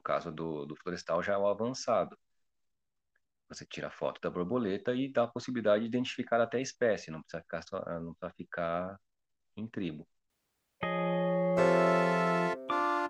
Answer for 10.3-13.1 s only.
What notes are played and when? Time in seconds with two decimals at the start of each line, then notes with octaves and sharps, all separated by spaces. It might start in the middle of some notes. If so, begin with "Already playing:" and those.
10.83 F3 G#4 C#5 D#5
11.57 C3 F4 A4 E5
12.70 D4 F4 D6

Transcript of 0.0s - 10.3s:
caso do, do florestal já é o avançado. Você tira a foto da borboleta e dá a possibilidade de identificar até a espécie, não precisa ficar, só, não precisa ficar em tribo.